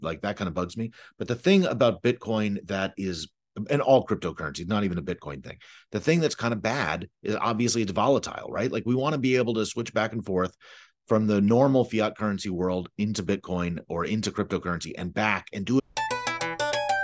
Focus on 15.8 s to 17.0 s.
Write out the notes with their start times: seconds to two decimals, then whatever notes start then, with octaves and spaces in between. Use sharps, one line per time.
15.97 A5
16.11 B4
16.27 E4
16.41 E3
16.60 D4
16.73 G#5
16.89 G5